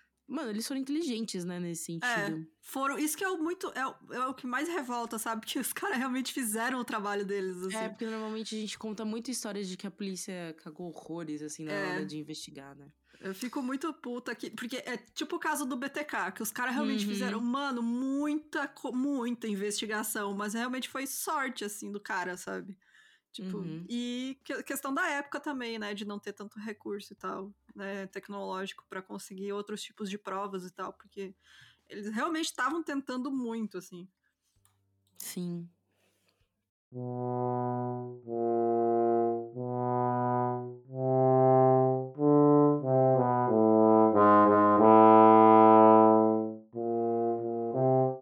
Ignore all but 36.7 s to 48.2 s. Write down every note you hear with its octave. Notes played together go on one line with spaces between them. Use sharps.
B2
A#2
B2
C3
D3
C3
B2
A2
G#2
G#2
A2
A#2
A#2
C3